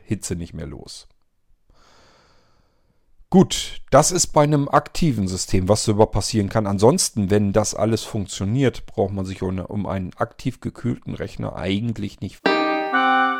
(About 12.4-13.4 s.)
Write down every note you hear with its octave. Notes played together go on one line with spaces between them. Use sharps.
D#4 G4 D5
C4 F#5 D6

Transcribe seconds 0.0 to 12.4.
Hitze nicht mehr los. Gut, das ist bei einem aktiven System, was so über passieren kann. Ansonsten, wenn das alles funktioniert, braucht man sich um einen aktiv gekühlten Rechner eigentlich nicht